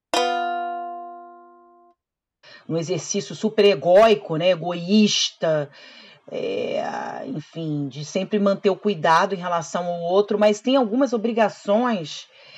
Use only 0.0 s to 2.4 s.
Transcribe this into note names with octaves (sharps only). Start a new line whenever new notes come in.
B3 F4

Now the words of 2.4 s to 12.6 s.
um exercício super egóico, né, egoísta, é, enfim, de sempre manter o cuidado em relação ao outro, mas tem algumas obrigações